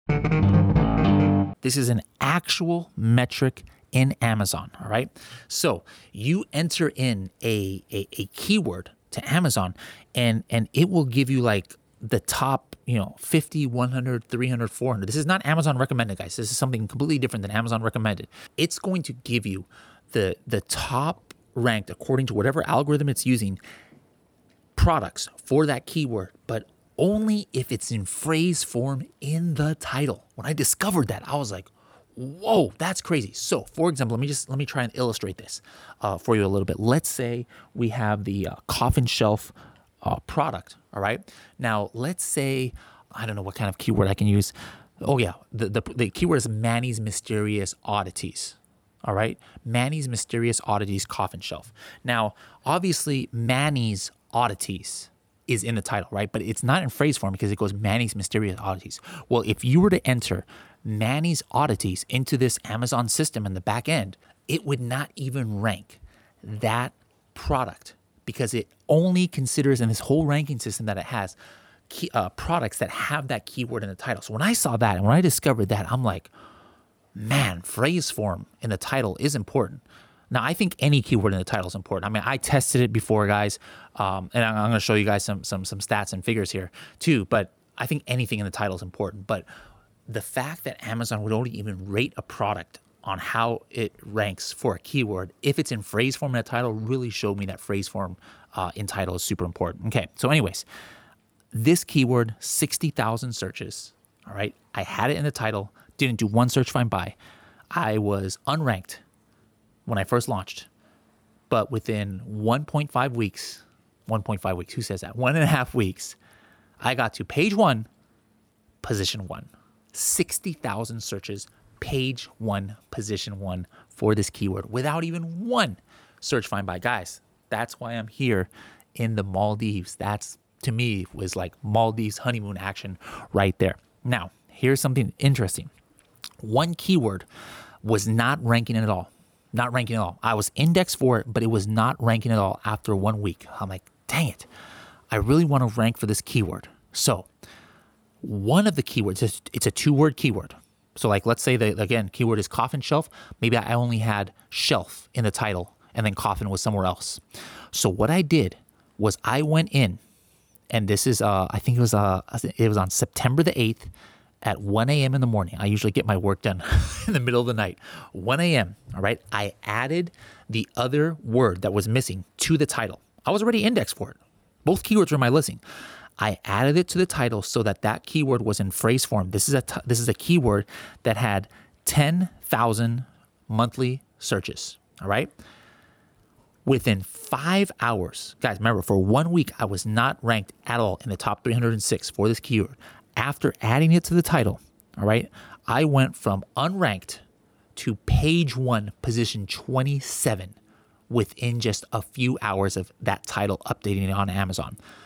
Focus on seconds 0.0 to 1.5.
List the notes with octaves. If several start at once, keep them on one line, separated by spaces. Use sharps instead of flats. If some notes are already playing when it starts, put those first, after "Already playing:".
A1 D3
D3
D#3
G2 D3
D#3 F3
D#3
A1 D3 E3
D#3
G2 D3
D#3